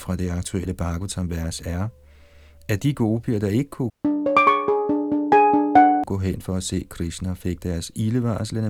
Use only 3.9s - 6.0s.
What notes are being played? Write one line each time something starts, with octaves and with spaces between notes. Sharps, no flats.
D4
C#5
D6
G#4 C#6
G#4
D4
D4
G#4 G#5
D4
D4 F#5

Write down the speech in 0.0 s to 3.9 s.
fra det aktuelle Bhagavatam-vers, er, at de gopier, der ikke kunne